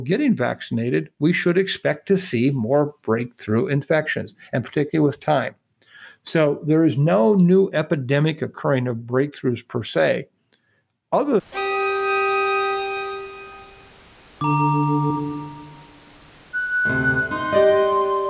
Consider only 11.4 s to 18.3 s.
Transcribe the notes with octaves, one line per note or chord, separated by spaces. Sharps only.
G4 D#6
D3 A#5 D6
F#6
D2 C3
D#4 C6
G4 D5 D#5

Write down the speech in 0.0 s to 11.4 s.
getting vaccinated, we should expect to see more breakthrough infections, and particularly with time. So there is no new epidemic occurring of breakthroughs per se, other